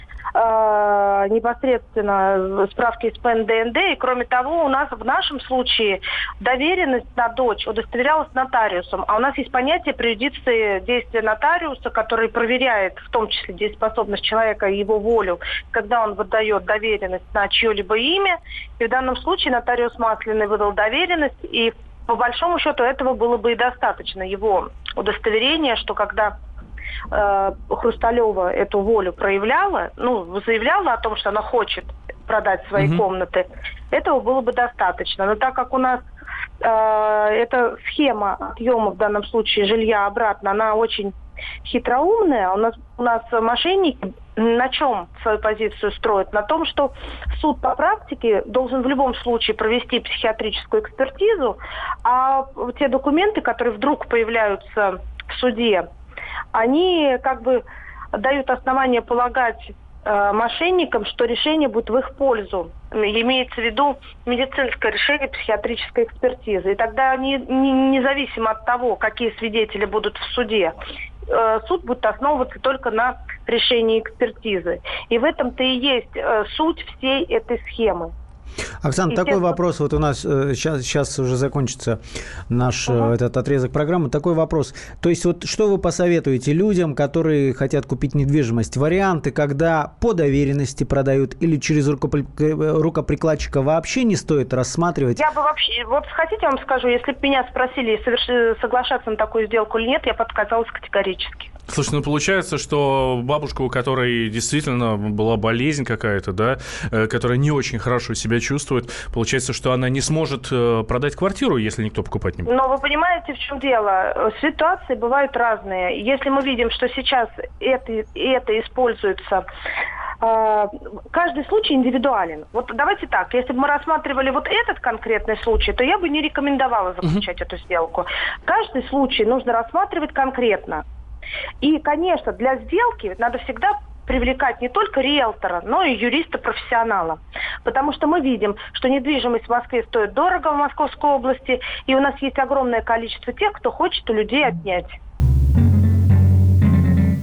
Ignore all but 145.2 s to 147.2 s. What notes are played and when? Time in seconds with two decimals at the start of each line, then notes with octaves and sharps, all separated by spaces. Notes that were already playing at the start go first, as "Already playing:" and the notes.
Already playing: C#2 B2 B3
145.57 F#2 C#3 A#3
145.73 G#3
145.83 A3
146.09 F#2 C#3 G3
146.62 F2 C#3 G#3
146.73 G3
146.84 F#3
146.97 G3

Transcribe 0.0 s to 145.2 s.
э, непосредственно справки из ПНДНД. И кроме того, у нас в нашем случае доверенность на дочь удостоверялась нотариусом. А у нас есть понятие преюдиции действия нотариуса, который проверяет в том числе дееспособность человека и его волю, когда он выдает доверенность на чье-либо имя. И в данном случае нотариус Масляный выдал доверенность, и по большому счету этого было бы и достаточно, его удостоверения, что когда э, Хрусталева эту волю проявляла, ну, заявляла о том, что она хочет продать свои угу. комнаты, этого было бы достаточно. Но так как у нас э, эта схема отъема в данном случае жилья обратно, она очень хитроумная. У нас, у нас мошенники на чем свою позицию строят? На том, что суд по практике должен в любом случае провести психиатрическую экспертизу, а те документы, которые вдруг появляются в суде, они как бы дают основание полагать э, мошенникам, что решение будет в их пользу. Имеется в виду медицинское решение психиатрической экспертизы. И тогда они, не, независимо от того, какие свидетели будут в суде, э, суд будет основываться только на решении экспертизы. И в этом-то и есть э, суть всей этой схемы. Оксана, такой вопрос. Вот у нас сейчас, сейчас уже закончится наш uh этот отрезок программы. Такой вопрос. То есть вот что вы посоветуете людям, которые хотят купить недвижимость? Варианты, когда по доверенности продают или через рукоприкладчика вообще не стоит рассматривать? Я бы вообще... Вот хотите, я вам скажу, если бы меня спросили, соверш... соглашаться на такую сделку или нет, я бы отказалась категорически. Слушай, ну получается, что бабушка, у которой действительно была болезнь какая-то, да, э, которая не очень хорошо себя чувствует, получается, что она не сможет э, продать квартиру, если никто покупать не будет. Но вы понимаете, в чем дело? Ситуации бывают разные. Если мы видим, что сейчас это, это используется э, каждый случай индивидуален. Вот давайте так, если бы мы рассматривали вот этот конкретный случай, то я бы не рекомендовала заключать uh-huh. эту сделку. Каждый случай нужно рассматривать конкретно. И, конечно, для сделки надо всегда привлекать не только риэлтора, но и юриста-профессионала. Потому что мы видим, что недвижимость в Москве стоит дорого в Московской области, и у нас есть огромное количество тех, кто хочет у людей отнять